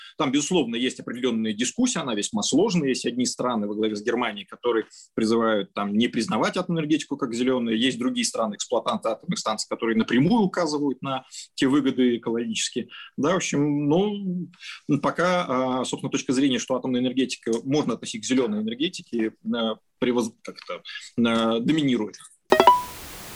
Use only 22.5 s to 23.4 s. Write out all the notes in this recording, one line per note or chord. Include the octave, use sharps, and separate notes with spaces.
D#5
E5
B5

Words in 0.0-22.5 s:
Там, безусловно, есть определенные дискуссии, она весьма сложная. Есть одни страны во главе с Германией, которые призывают там не признавать атомную энергетику как зеленую. Есть другие страны, эксплуатанты атомных станций, которые напрямую указывают на те выгоды экологические. Да, в общем, ну, пока, а, собственно, точка зрения, что атомная энергетика можно относить к зеленой энергетике э, превоз... как-то доминирует.